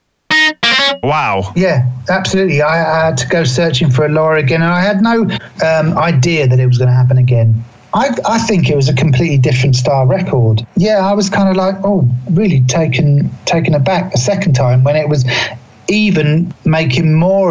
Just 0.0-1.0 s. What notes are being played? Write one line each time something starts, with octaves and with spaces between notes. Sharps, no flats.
D#4
A#3
C4
C#4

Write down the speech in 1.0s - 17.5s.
wow. Yeah, absolutely. I, I had to go searching for a Laura again, and I had no um, idea that it was going to happen again. I, I, think it was a completely different style record. Yeah, I was kind of like, oh, really taken taken aback a second time when it was even making more